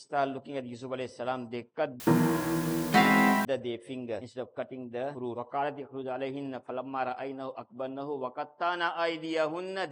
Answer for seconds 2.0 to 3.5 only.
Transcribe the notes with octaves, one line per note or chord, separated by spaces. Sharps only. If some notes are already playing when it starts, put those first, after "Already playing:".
B1 D#3 E3
G#3 C4 F#4 B4 E5 F5 G5 B5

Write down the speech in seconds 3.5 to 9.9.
the their finger instead of cutting the fruit. وَقَالَتْ يَخْرُجْ عَلَيْهِنَّ فَلَمَّا رَأَيْنَهُ أَكْبَرْنَهُ وَقَطَّعْنَ أَيْدِيَهُنَّ